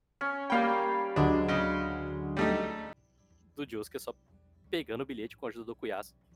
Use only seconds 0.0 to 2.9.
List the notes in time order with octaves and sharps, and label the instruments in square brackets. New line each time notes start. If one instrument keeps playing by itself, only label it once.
[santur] C#4
[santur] G3 F5 B5 [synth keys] A#3 G5
[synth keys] D2 D3 F#3 [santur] G#3 [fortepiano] D4
[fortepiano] C#3 D#5
G3 A3 D#4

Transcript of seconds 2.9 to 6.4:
do Josuke só pegando o bilhete com a ajuda do Cuiaço